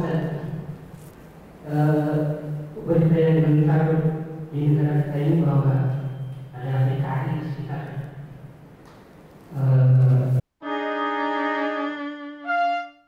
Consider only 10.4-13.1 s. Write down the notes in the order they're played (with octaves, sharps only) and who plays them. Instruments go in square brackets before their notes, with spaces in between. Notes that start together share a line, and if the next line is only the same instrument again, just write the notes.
[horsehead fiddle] D4 [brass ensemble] D#4 G#4
[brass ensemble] F5